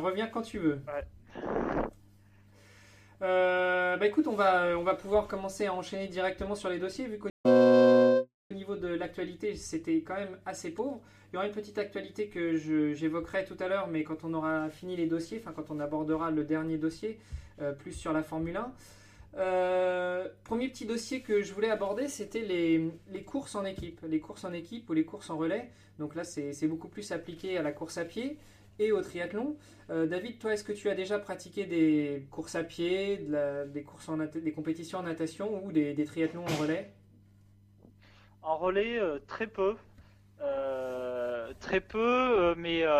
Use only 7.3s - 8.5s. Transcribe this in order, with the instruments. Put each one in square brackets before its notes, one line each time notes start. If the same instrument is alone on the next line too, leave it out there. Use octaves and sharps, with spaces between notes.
[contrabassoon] B2 [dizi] C5